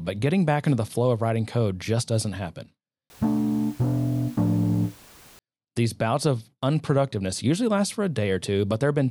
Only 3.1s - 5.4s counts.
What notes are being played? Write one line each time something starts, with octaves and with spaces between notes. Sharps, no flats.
B2 A3 D4
B2 B3 D4
A2 F3 A3 D4